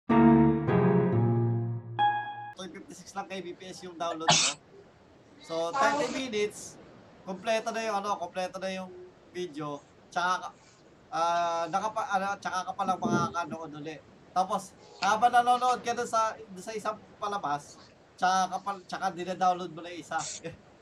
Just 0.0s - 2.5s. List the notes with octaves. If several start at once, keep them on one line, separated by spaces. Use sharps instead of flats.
D2 A#3 E4 A4 F5 A#5
C3 F3 F#3 G#3 G4 G#4
A#2
G#5